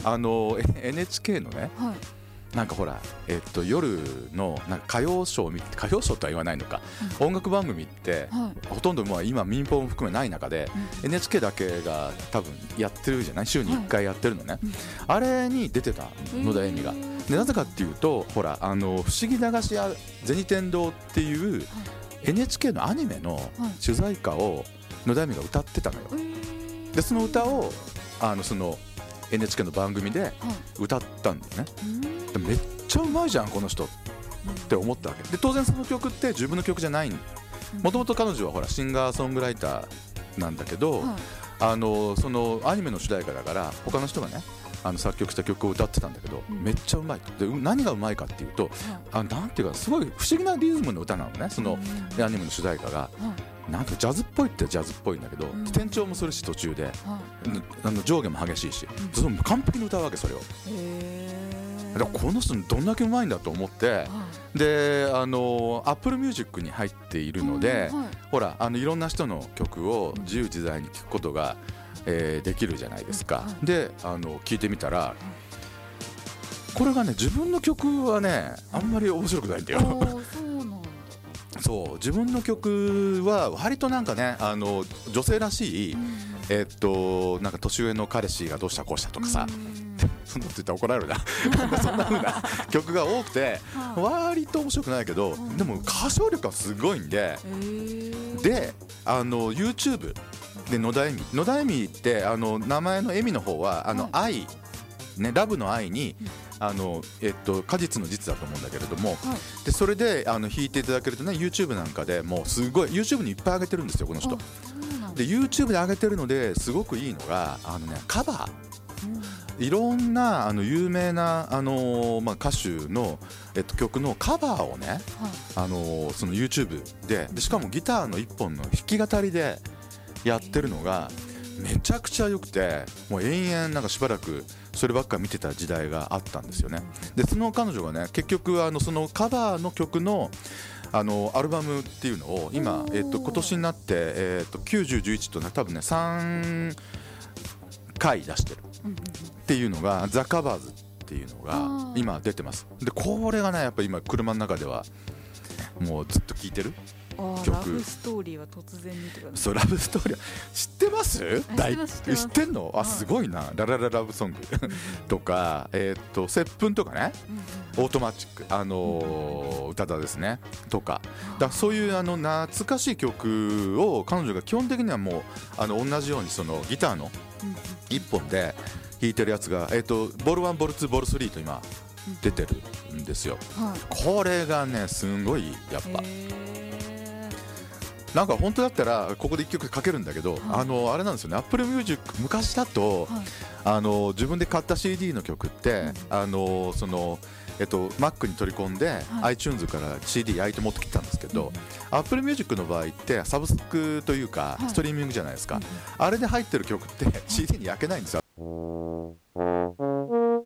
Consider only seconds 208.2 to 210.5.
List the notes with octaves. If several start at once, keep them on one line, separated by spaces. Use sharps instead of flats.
E2
F2
C#3
A#3